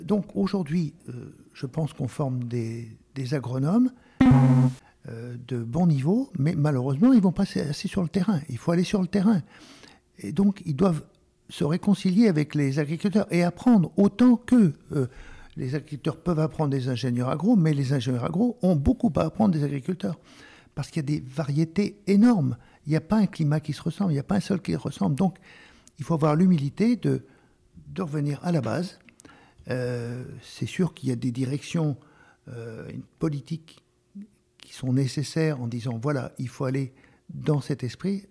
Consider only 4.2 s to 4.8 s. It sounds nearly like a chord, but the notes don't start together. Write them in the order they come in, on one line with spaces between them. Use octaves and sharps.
C4 B3 C3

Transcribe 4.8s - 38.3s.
euh, de bon niveau, mais malheureusement, ils vont pas assez sur le terrain. Il faut aller sur le terrain. Et donc, ils doivent se réconcilier avec les agriculteurs et apprendre autant que les agriculteurs peuvent apprendre des ingénieurs agro, mais les ingénieurs agro ont beaucoup à apprendre des agriculteurs parce qu'il y a des variétés énormes. Il n'y a pas un climat qui se ressemble, il n'y a pas un sol qui ressemble. Donc, il faut avoir l'humilité de, revenir à la base. Euh, c'est sûr qu'il y a des directions, euh, une politique qui sont nécessaires en disant voilà, il faut aller dans cet esprit,